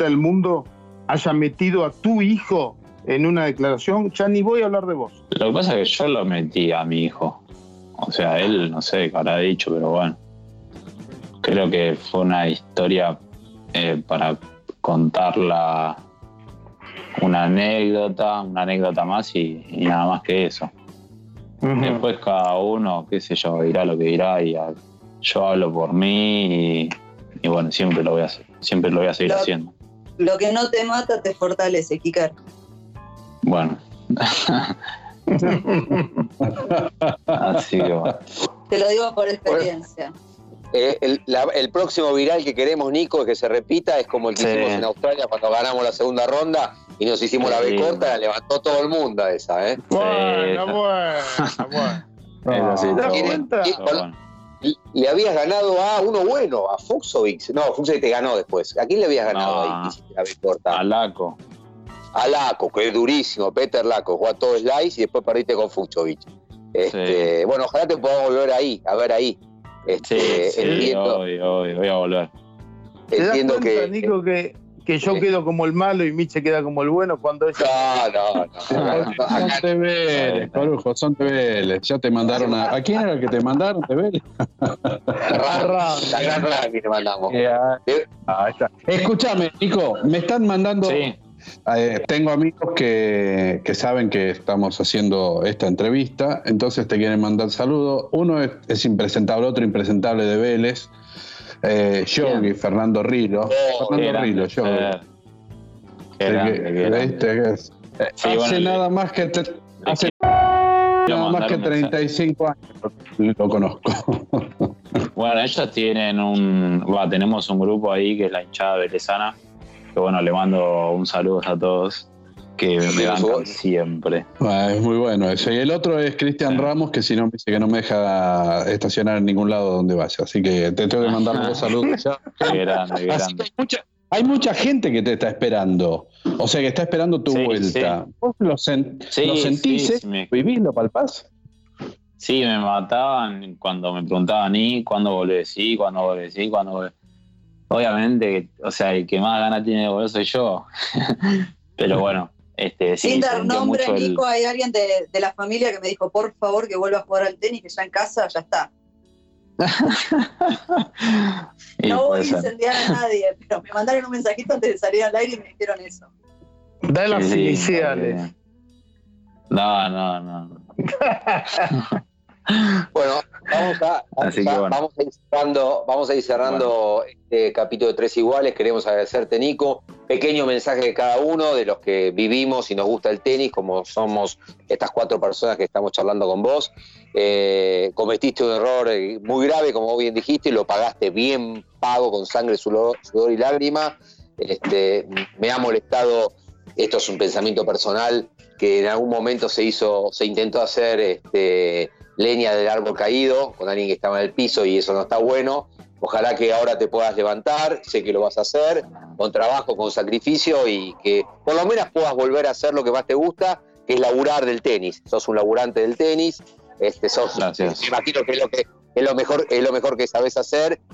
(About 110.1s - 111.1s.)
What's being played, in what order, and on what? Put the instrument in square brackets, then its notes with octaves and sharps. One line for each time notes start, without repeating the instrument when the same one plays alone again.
[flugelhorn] F#4 [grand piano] F#5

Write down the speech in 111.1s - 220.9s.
nada más que un mensaje. 35 años lo, conozco. Bueno, ellos tienen un. Va, tenemos un grupo ahí que es la hinchada velezana. Que bueno, le mando un saludo a todos. Que Sí, me bancan siempre. Ah, es muy bueno eso. Y el otro es Cristian Sí. Ramos, que si no me dice que no me deja estacionar en ningún lado donde vaya. Así que te tengo que mandar dos saludos ya. Qué grande, qué Así que grande. hay mucha, hay mucha gente que te está esperando. O sea, que está esperando tu Sí, vuelta. ¿Vos lo, sen- Sí, lo sentís? sí, eh? sí, me- ¿Vivís? ¿Lo palpás? Sí, me mataban cuando me preguntaban, ¿y cuándo volvés? Sí, ¿cuándo volvés? Sí, ¿cuándo volvés? Obviamente, o sea, el que más ganas tiene de volver soy yo. Pero bueno, este, sí, Sin dar nombre, mucho el- Nico, hay alguien de, de la familia que me dijo, por favor, que vuelva a jugar al tenis, que ya en casa ya está. y no voy a ser. incendiar a nadie, pero me mandaron un mensajito antes de salir al aire y me dijeron eso. Da las Sí, iniciales. No, no, no. Bueno, vamos a, vamos Así que a- bueno. vamos a ir cerrando, vamos a ir cerrando este capítulo de Tres Iguales. Queremos agradecerte, Nico. Pequeño mensaje de cada uno, de los que vivimos y nos gusta el tenis, como somos estas cuatro personas que estamos charlando con vos. Eh, cometiste un error eh, muy grave, como vos bien dijiste, y lo pagaste bien pago con sangre, sudor, sudor y lágrima. Este, me ha molestado, esto es un pensamiento personal, que en algún momento se hizo, se intentó hacer este, leña del árbol caído con alguien que estaba en el piso y eso no está bueno. Ojalá que ahora te puedas levantar, sé que lo vas a hacer, con trabajo, con sacrificio y que por lo menos puedas volver a hacer lo que más te gusta, que es laburar del tenis. Sos un laburante del tenis, este, sos, Gracias. me imagino que es lo que es lo mejor, es lo mejor que sabes hacer